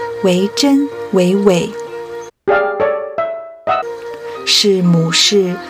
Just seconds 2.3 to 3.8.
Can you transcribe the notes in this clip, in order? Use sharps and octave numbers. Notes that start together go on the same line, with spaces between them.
G4 G#4 D5 F5
A4 C#5 D5
E5
D#5 E5 F#5 D#6 E6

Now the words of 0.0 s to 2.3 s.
为真、为伪。